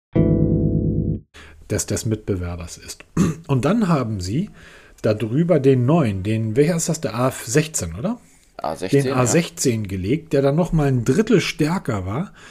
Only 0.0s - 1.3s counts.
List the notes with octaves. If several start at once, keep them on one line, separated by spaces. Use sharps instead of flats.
G#1 D2 E3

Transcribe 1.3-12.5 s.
des, des Mitbewerbers ist. Und dann haben sie darüber den neuen, den, welcher ist das, der A16, oder? A16, den A16 ja. gelegt, der dann noch mal ein Drittel stärker war